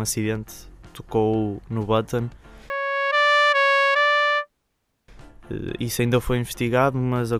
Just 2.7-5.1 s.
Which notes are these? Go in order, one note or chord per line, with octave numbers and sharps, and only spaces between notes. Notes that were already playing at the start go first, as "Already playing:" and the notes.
Already playing: C#5
D5
C#5
D5